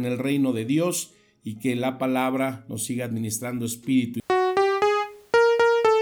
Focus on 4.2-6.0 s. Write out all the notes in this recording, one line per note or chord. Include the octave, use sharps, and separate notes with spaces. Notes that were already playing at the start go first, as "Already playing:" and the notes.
F#4
G4
G#4
A#4
A#4
A4